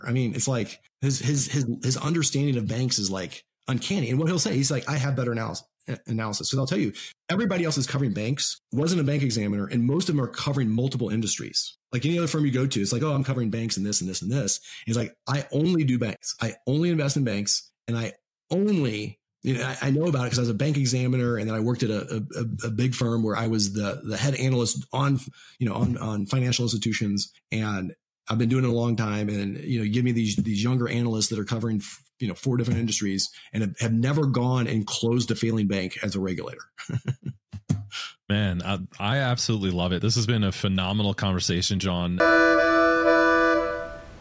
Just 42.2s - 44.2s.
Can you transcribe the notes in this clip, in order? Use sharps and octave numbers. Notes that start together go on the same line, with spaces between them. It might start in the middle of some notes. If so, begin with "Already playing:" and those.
Already playing: E4 B4 D5
E4 B4 D5
E4 B4 D5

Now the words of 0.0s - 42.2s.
I mean, it's like his his his his understanding of banks is like uncanny. And what he'll say, he's like, I have better analysis. Analysis. Because I'll tell you, everybody else is covering banks, wasn't a bank examiner, and most of them are covering multiple industries. Like any other firm you go to, it's like, oh, I'm covering banks and this and this and this. And he's like, I only do banks. I only invest in banks, and I only you know, I, I, know about it because I was a bank examiner, and then I worked at a, a, a, big firm where I was the the head analyst on you know on on financial institutions, and I've been doing it a long time. And you know, give me these these younger analysts that are covering you know four different industries and have, have never gone and closed a failing bank as a regulator. Man, I, I, absolutely love it. This has been a phenomenal conversation, John.